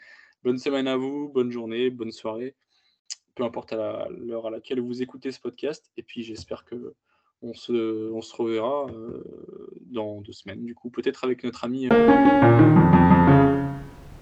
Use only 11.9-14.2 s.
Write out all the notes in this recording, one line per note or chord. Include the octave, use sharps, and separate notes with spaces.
A#3
C#4
C#4
A#2
D#3
F2
F2
F2
C#3